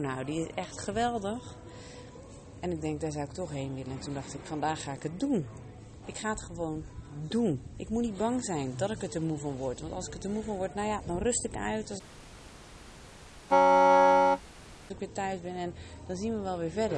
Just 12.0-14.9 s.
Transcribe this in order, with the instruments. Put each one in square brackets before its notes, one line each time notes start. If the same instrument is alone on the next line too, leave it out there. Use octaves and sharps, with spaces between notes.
[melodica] F#3 C#4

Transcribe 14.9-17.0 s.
ik weer thuis ben. En dan zien we wel weer verder.